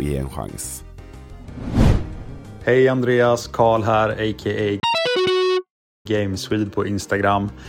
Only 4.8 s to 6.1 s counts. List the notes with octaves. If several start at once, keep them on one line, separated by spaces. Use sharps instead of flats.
A#5
E5
B4
F#4
F#4